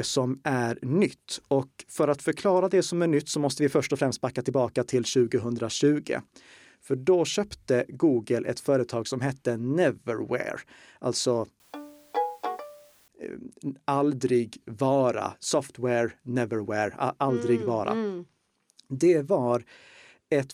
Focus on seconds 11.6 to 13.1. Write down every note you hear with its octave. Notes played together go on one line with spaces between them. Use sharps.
D4
A#4 B4 G#5
G#3 A#3 F#4
D5